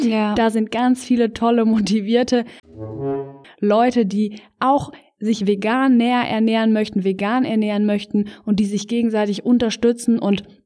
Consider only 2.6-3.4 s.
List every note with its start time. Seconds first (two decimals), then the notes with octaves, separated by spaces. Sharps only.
2.66 E2
2.75 A2
2.84 E2
2.94 C#3